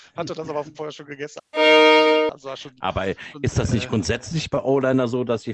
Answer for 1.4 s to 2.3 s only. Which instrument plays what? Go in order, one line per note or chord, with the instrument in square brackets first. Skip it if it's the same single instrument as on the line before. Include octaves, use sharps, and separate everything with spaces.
[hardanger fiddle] D#4 A#4